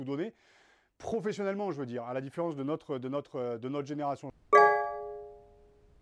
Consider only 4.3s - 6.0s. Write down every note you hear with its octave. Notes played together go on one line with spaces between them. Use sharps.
G#4 D5 F5 G#5